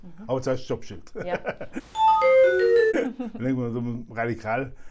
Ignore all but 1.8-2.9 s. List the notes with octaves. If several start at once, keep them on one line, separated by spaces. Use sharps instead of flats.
A5
D#6
C5
F#4
A#4
A4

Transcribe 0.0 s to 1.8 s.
Mhm. Aber zuerst Stoppschild. Ja.